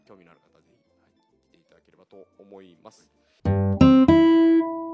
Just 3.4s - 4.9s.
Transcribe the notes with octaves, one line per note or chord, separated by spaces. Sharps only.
G2
C4
E4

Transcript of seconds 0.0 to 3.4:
興味のある方はぜひ、はい、来ていただければと思います、